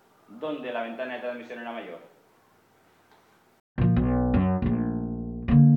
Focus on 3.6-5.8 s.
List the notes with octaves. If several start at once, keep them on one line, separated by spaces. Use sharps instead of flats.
A#2 F3
B1
F#2
A#1 A3
D3 A#3